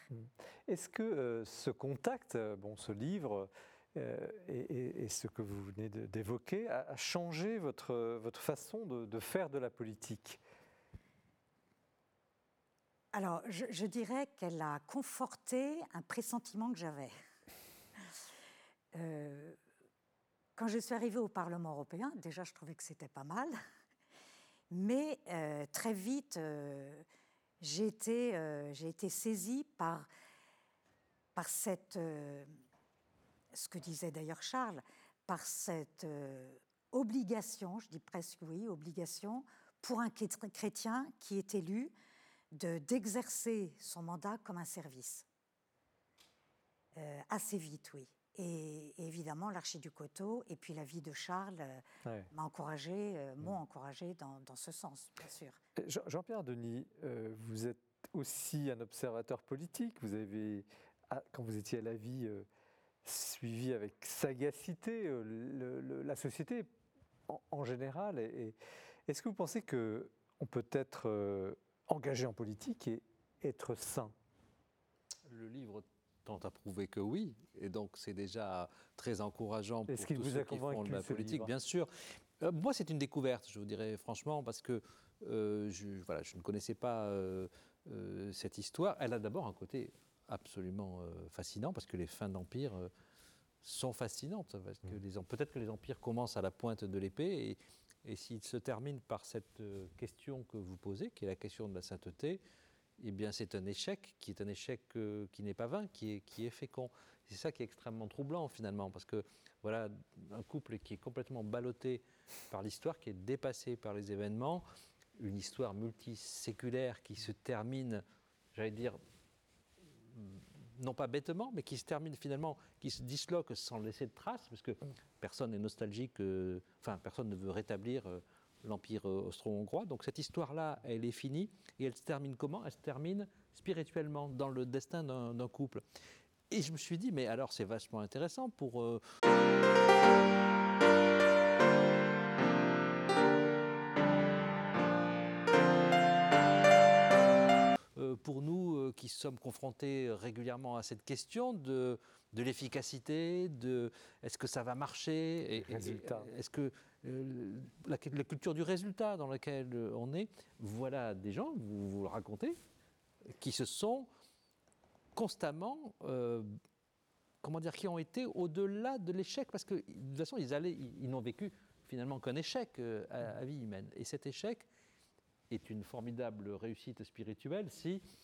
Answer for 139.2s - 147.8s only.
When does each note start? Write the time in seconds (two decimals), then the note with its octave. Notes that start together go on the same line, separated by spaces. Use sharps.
139.23 C3 G3 A#3 D4 F4 A#4
139.63 C5
139.75 A#4
139.89 G4
140.02 G2 G3 A#3 A#4
140.81 G2 G3 D4 F4 A#4
141.20 D5
141.59 D3 G3 A#3 F4 C5
142.38 C3 F3 A#3 D4
143.09 G4
143.17 D3 A#3 D4 A#4
143.96 F2 D3 G3 D4
144.74 A#2 F3 D4
145.47 A#4
145.53 D3 F3 C4 F4 C5
145.92 F5
146.31 G2 D3 G3 D4 F5
146.64 D5
146.71 F5
147.10 C3 G3 C4 D5
147.49 F5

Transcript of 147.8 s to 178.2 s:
euh, pour nous euh, qui sommes confrontés régulièrement à cette question de, de l'efficacité, de est-ce que ça va marcher? Est-ce que la, la, culture du résultat dans laquelle on est, voilà des gens, vous, vous le racontez, qui se sont constamment comment dire, qui ont été au-delà de l'échec, parce que de toute façon, ils, allaient, ils, n'ont vécu finalement qu'un échec euh, à, vie humaine. Et cet échec est une formidable réussite spirituelle si,